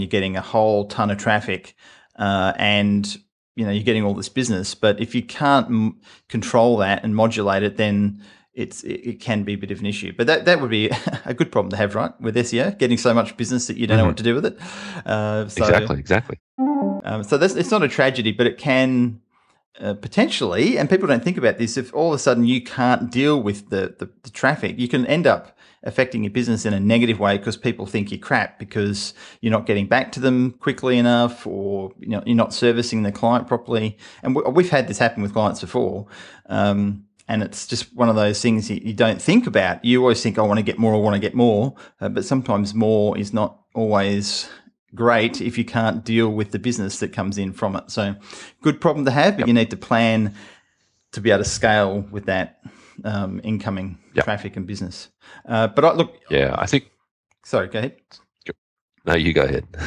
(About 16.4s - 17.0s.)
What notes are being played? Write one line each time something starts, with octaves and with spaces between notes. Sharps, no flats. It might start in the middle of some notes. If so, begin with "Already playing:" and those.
C4
D4
C#4
G3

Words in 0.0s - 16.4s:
you're getting a whole ton of traffic uh, and you know you're getting all this business. But if you can't m- control that and modulate it, then it's it, it, can be a bit of an issue. But that that would be a good problem to have, right? With SEO, getting so much business that you don't mm-hmm. know what to do with it. Uh, so, exactly, exactly.